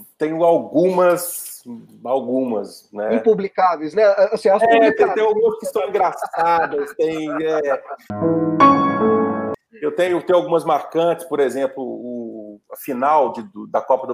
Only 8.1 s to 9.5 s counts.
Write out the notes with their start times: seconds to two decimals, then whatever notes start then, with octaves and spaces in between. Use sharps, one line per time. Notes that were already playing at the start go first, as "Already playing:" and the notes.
Already playing: G#2
8.21 E3
8.60 C#4 C#6
9.01 A3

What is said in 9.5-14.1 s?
eu tenho, tenho algumas marcantes, por exemplo, o, a final de, do, da Copa do